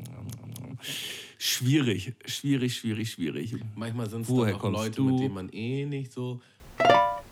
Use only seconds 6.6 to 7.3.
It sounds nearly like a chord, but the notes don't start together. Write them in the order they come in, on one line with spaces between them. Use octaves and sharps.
E5 F5 D5 B5